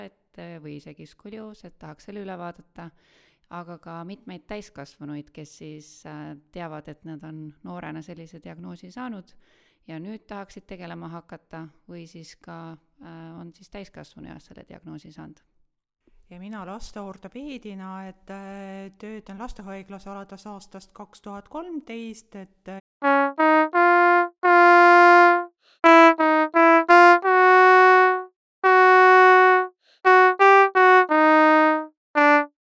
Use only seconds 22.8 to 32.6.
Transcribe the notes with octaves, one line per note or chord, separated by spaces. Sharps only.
C#4
D#4
F4
F4
E4
D#4
E4
F4
F#4
F#4
F#4
G4
F#4
D#4
D4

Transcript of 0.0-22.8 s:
et või isegi skolioos, et tahaks selle üle vaadata, aga ka mitmeid täiskasvanuid, kes siis äh, teavad, et nad on noorena sellise diagnoosi saanud ja nüüd tahaksid tegelema hakata või siis ka äh, on siis täiskasvanueas selle diagnoosi saanud ja mina lasteortopeedina, et äh, töötan lastehaiglas alates aastast kaks tuhat kolmteist, et